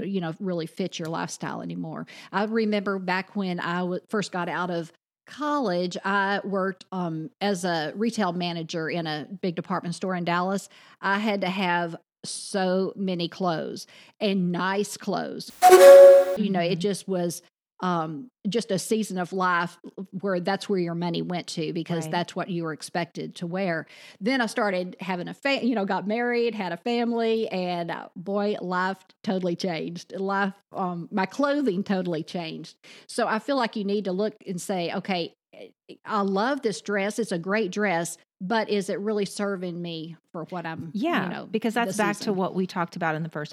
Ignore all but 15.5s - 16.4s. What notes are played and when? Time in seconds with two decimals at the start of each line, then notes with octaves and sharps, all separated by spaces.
15.62 F#5
15.71 F#4
15.79 C#5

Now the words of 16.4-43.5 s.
You know, it Mhm. just was um, just a season of life where that's where your money went to because Right. that's what you were expected to wear. Then I started having a fa- you know, got married, had a family, and uh, boy, life totally changed. Life, um, my clothing totally changed. So I feel like you need to look and say, okay, I love this dress. It's a great dress, but is it really serving me for what I'm? Yeah, you know, because that's the back to what we talked about in the first